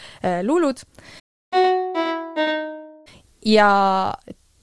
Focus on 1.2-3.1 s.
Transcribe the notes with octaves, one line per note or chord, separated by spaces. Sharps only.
F#4
E4
D#4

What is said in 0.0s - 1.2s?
äh, luulud